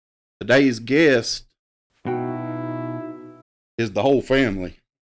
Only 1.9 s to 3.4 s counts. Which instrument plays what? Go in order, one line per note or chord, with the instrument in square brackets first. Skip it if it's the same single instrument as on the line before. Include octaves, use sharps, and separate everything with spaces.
[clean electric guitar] B2 [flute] D#4 [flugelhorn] E4 [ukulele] F#4 G5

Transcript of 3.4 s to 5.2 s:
is the whole family.